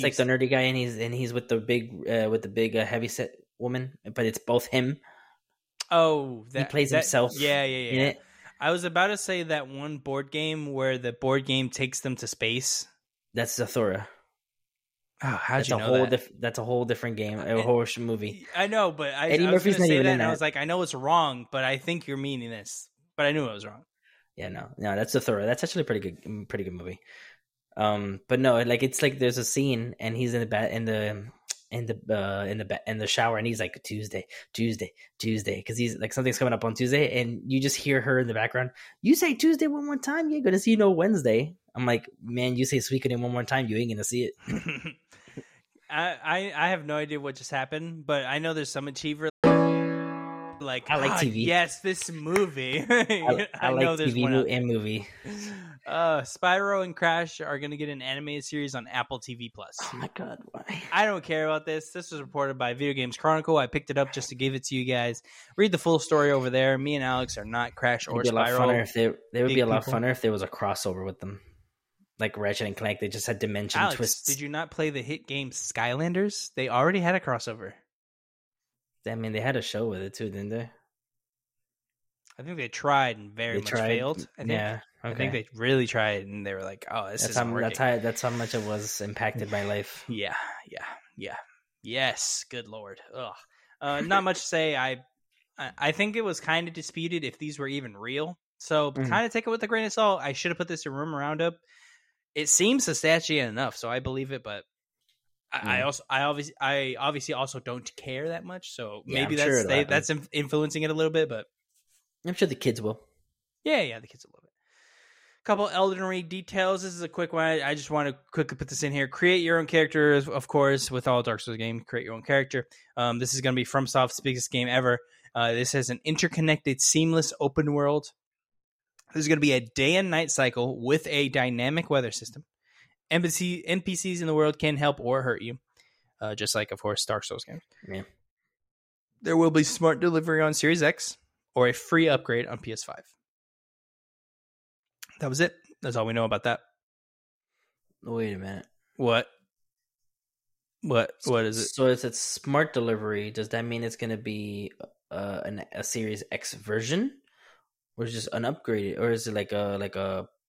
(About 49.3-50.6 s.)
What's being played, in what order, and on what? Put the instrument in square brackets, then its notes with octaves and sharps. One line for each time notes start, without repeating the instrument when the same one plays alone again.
[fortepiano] E3 C#4 D5